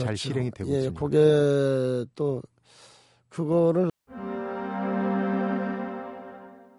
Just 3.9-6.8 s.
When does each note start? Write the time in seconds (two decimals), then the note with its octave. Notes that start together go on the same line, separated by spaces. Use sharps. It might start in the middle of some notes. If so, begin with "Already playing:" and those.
4.10 G3 A#3 C4